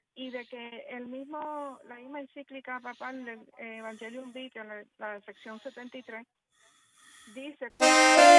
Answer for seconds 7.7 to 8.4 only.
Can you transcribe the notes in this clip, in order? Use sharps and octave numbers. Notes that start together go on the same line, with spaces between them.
C4 D#4
D4 F4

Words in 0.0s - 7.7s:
y de que el mismo, la misma encíclica papal del Evangelium Vitae, la, la sección 73, dice,